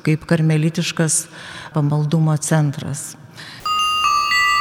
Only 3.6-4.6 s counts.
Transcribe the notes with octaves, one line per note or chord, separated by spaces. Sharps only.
D#6
F7
D6
B6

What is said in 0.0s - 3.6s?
kaip karmelitiškas pamaldumo centras.